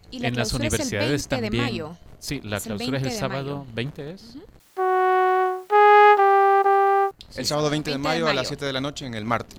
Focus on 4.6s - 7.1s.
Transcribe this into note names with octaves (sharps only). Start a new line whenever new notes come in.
F#4
G#4
G4
G4